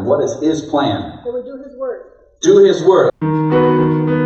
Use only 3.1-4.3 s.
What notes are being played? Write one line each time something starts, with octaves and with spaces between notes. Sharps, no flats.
D#3
B3 F#4 B4
D#3
B3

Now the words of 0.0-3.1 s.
What is His plan? So we do his word. Do His word.